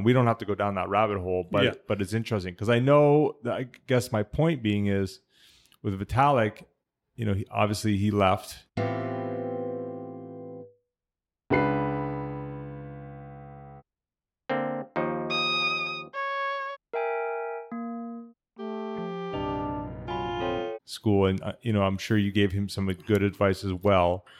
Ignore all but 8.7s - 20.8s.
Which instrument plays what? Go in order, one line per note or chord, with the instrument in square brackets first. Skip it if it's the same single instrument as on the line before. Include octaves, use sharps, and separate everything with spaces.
[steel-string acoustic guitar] A2 E3 B3 C4 F4 G4
[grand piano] C#2 D4 B4 C7
[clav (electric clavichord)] D3 A#3 C4
D#2 F3 D#4
[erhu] D#6
C#5
[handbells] A#4 E5 G5 G#5
A#3
[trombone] A3 [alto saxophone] G4
[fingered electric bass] F3
[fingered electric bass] A#1 F#2 C3 [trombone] D4 [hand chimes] B4 D#5
[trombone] F#3 [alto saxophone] F4 [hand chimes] G#5 B5
[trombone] C4 [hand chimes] A4 C#5 G5